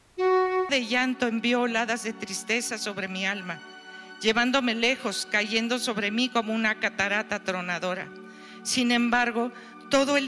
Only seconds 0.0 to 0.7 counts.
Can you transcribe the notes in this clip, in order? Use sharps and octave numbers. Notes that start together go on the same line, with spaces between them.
F#4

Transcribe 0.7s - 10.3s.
de llanto envió oladas de tristeza sobre mi alma, llevándome lejos, cayendo sobre mí como una catarata tronadora. Sin embargo, todo el